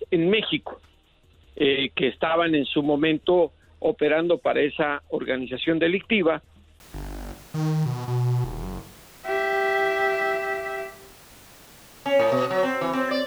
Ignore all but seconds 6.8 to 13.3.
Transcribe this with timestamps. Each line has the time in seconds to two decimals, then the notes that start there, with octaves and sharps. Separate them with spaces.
6.94 G1
7.54 D#3
7.86 B2
8.08 B2
8.44 D#1
8.62 F#1
9.26 G4 E5
12.06 C#4
12.19 A2
12.32 B2
12.50 F#3
12.63 C4
12.81 E3
12.93 C4
13.11 D5